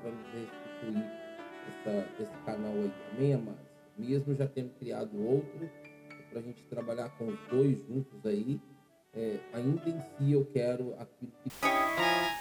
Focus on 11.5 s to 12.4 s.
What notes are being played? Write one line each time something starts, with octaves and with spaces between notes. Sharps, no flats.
C#4 E4 G4 C#5 D#5 D#6
F3 G#5 A#5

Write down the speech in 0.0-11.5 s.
para nos restituir essa, esse canal aí. Amém, amados? Mesmo já tendo criado outro, para a gente trabalhar com os dois juntos aí, é, ainda em si eu quero aquilo que